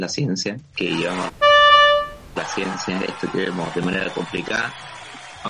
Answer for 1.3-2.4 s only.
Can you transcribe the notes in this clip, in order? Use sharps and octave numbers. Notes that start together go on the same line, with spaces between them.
D5
D5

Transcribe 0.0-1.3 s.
la ciencia, que llevamos